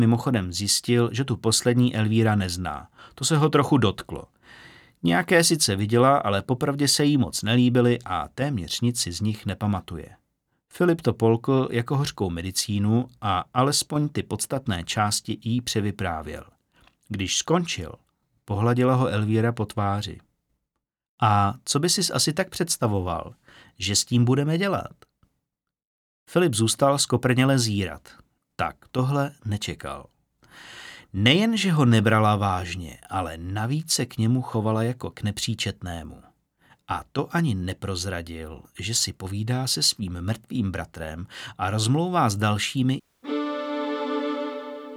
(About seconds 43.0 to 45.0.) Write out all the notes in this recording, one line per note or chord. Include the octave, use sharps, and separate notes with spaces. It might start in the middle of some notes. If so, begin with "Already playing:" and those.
C4 D4 A4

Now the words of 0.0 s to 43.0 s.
mimochodem zjistil, že tu poslední Elvíra nezná. To se ho trochu dotklo. Nějaké sice viděla, ale popravdě se jí moc nelíbily a téměř nic si z nich nepamatuje. Filip to polkl jako hořkou medicínu a alespoň ty podstatné části jí převyprávěl. Když skončil, pohladila ho Elvíra po tváři. A co by sis asi tak představoval, že s tím budeme dělat? Filip zůstal skoprněle zírat. Tak tohle nečekal. Nejen, že ho nebrala vážně, ale navíc se k němu chovala jako k nepříčetnému. A to ani neprozradil, že si povídá se svým mrtvým bratrem a rozmlouvá s dalšími